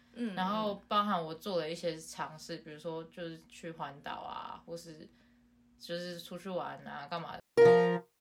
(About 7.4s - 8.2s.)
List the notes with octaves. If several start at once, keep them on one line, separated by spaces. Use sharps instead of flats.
F3 F4 A#4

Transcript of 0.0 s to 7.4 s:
嗯，然后包含我做了一些尝试，比如说就是去环岛啊，或是就是出去玩啊，干嘛？